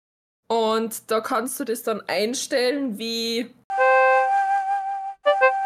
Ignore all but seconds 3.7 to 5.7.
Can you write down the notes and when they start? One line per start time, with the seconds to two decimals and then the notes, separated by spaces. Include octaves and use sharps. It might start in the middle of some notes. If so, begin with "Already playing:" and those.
Already playing: G5
3.79 C5
5.25 D5 G5
5.42 C5